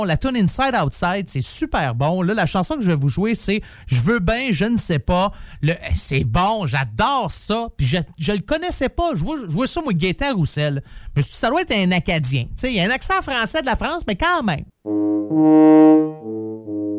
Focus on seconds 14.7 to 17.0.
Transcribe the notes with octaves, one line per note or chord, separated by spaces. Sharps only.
G#2
D#3
A2
G#2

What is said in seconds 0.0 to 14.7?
La tune Inside Outside, c'est super bon. Là, la chanson que je vais vous jouer, c'est Je veux bien, je ne sais pas. C'est bon, j'adore ça. Puis je, je le connaissais pas. Je vois, je vois ça, moi, Gaëtan Roussel. Mais ça doit être un Acadien. il y a un accent français de la France, mais quand même.